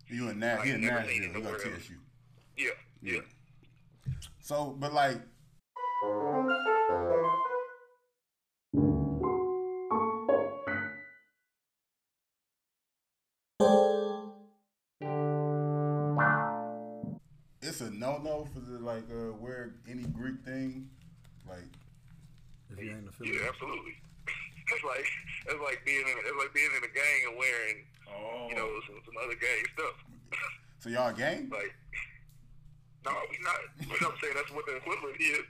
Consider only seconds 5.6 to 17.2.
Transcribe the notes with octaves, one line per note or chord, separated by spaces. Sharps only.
B5
G#2
D3
C4
F6
A4
F2
E3
C6
B4
D#1 D2
F#4 C6
A#3 A4 A5 C#6
C#5
F#6 B6
G#3 G#4 A4 C5 D5 G5
D3 G4
A#2 A3 D4